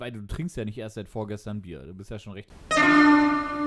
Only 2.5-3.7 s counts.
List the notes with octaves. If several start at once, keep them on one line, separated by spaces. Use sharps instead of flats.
D#5
D4
F4
D4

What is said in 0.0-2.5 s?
weiß, du trinkst ja nicht erst seit vorgestern Bier. Du bist ja schon recht